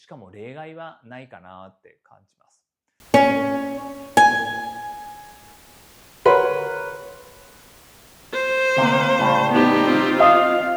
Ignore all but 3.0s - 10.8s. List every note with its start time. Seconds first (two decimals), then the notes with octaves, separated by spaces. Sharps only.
3.14 C#4
4.17 G#5
6.25 A#4 B4 C#5 F#5 B5 C6
8.34 C5
8.77 D2 C3 A#3
9.19 A2 C#3 G3
9.52 B3 D#4 G4
9.85 C4 F4
10.20 D#5 F5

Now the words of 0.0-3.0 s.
しかも例外はないかなって感じます。